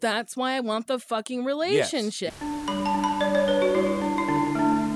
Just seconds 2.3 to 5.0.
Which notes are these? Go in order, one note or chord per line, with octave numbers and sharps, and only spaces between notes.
D4
G3 B5
A5
D4
B5
G3 D5
C#5
D4 B4
F#4
G3 E4
D4
E4
D3 D4
A3 D4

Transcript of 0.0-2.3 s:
that's why I want the fucking relationship.